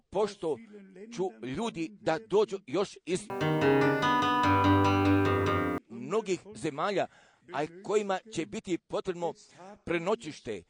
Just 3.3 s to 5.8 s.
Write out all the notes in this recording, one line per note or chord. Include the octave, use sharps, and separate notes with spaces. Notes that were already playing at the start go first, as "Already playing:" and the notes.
Already playing: B2 G3
D#3
C#3
D4
B3
B3
G2
G2
G3
G2
F2
F2